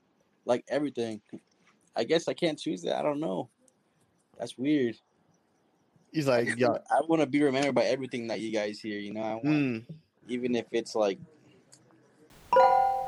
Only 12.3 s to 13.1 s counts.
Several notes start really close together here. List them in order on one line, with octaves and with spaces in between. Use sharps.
B5 C5 F#5 G5